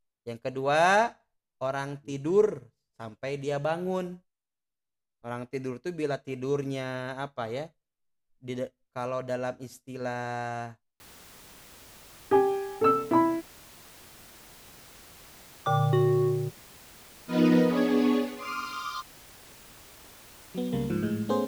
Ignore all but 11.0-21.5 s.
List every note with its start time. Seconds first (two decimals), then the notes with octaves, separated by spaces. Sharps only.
12.31 G4 G#5
12.81 A4 E6
13.11 E4 B5
15.66 A#2 D3 G5 D6
15.93 F#4
17.27 F3 B3 D#4 A#4 B4 D#5
17.68 B3 D4 G#4 C#5
18.35 C6 D6 D#6 F6
20.55 F#3 B3
20.72 C#2 C#3 G3 A#3
20.90 G#2 F3
21.03 A2 G#3
21.29 A3 B3 C#4 G#4 C5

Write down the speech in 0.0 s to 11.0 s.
Yang kedua, orang tidur sampai dia bangun. Orang tidur itu bila tidurnya apa ya? Di, kalau dalam istilah